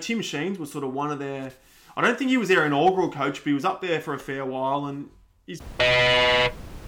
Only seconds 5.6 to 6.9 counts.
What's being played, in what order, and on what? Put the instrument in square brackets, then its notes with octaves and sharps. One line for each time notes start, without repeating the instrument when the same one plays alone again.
[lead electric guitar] B4 D#5